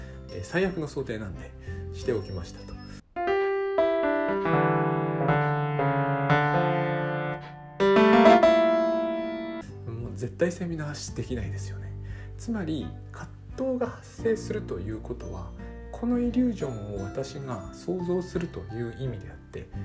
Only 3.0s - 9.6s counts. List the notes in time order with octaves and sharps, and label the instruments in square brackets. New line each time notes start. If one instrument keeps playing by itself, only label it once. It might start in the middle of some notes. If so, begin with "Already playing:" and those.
[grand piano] F4
G4
E4
D4
G3
E3
D3
C#3
D3
C#3
D3
F3
G3
A3
A#3
E4
F4
E4